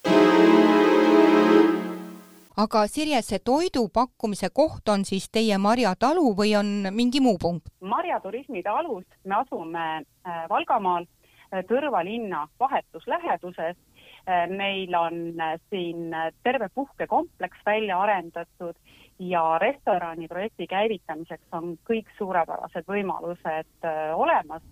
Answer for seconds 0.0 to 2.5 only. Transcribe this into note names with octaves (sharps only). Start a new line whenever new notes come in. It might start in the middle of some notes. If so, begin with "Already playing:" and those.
F#3 A3 D#4 E4 G#4 C5